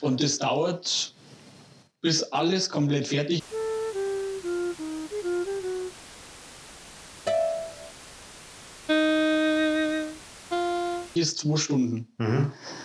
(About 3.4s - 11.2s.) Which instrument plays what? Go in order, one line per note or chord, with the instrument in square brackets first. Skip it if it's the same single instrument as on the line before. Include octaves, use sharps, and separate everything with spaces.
[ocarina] A4
G4
F4
D#4
G#4
F4
G4
F#4
[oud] D5 E5
[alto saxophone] D#4
F4